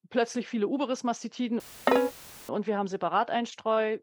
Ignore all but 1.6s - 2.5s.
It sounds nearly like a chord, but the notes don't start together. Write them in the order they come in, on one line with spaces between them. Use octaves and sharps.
C4 B4 C#4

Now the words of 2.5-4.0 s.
und wir haben Separateinstreu.